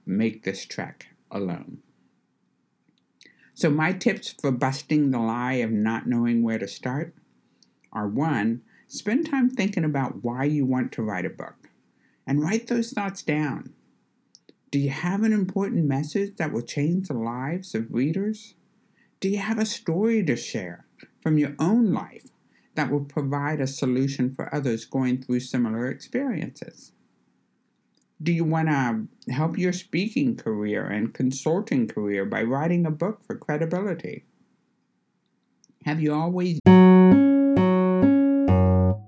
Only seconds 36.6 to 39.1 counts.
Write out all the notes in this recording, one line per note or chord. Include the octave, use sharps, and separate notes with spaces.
F#3
C#4
F#3
C#4
F#2